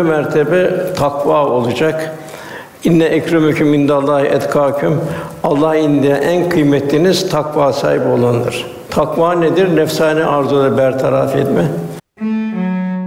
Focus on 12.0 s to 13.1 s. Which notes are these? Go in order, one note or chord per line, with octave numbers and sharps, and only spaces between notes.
A3
F#3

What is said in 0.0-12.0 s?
mertebe takva olacak. İnne ekremüküm indallahi etkâküm. Allah indinde en kıymetliniz takva sahibi olandır. Takva nedir? Nefsane arzuları bertaraf etme,